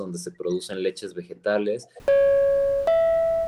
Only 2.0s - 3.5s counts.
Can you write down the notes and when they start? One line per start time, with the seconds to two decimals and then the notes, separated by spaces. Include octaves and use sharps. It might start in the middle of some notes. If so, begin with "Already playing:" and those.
2.08 C#5
2.87 E5